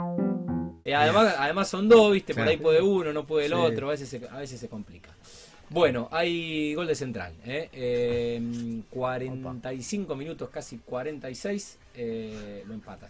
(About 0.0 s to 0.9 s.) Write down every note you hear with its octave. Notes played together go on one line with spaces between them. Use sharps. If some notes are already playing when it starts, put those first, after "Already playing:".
Already playing: F3
G3 B3
E2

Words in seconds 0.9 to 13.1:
Eh, además, además son dos, ¿viste? Por ahí puede uno, no puede el Sí. otro, a veces se, a veces se complica. Bueno, hay gol de central. ¿eh? Eh, 45 minutos, casi 46. eh, lo empata.